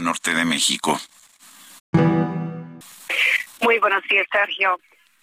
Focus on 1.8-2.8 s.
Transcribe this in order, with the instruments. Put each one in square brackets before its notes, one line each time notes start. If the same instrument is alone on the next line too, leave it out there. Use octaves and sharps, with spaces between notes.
[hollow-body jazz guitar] E3 G3 B3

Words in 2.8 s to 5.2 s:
Muy buenos días, Sergio.